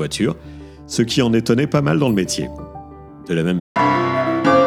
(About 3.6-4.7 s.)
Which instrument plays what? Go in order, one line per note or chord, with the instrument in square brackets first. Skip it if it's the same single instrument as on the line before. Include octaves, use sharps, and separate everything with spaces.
[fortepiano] C2 G2 [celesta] B5
[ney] F4
E5
E4
[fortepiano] C#3 D6 [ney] C5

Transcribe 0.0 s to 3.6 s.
voiture, ce qui en étonnait pas mal dans le métier. De la même